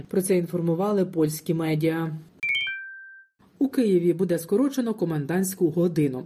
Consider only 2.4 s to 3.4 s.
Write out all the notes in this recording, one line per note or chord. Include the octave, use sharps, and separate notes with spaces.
D7
C#7
G7
D7
G6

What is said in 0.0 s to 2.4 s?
Про це інформували польські медіа.